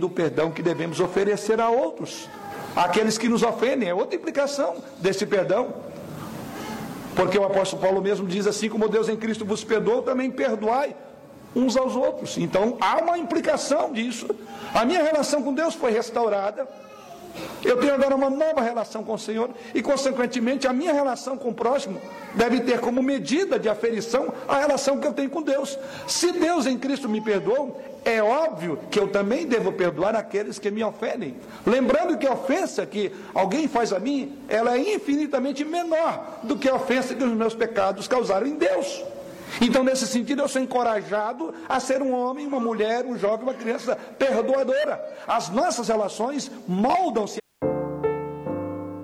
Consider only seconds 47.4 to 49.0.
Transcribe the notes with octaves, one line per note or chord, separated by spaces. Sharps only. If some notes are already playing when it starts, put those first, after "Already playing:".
D2 D3 F3 A3 C4 C5
A4
G2 F3 C4